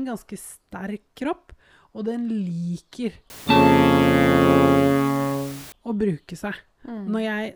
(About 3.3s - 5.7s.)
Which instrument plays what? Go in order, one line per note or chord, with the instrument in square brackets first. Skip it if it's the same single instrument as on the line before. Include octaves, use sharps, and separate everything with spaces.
[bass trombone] F2 [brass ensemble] C#3 [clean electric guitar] A#3 A5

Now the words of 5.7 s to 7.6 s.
å bruke seg. Mm. Når jeg,